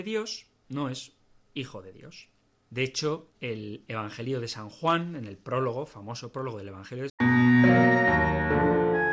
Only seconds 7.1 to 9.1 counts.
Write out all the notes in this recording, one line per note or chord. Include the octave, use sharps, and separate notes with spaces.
B2 A#5
F#3 A#3
D#2
D3 F3
G#5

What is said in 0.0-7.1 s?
Dios no es hijo de Dios. De hecho, el Evangelio de San Juan, en el prólogo, famoso prólogo del Evangelio de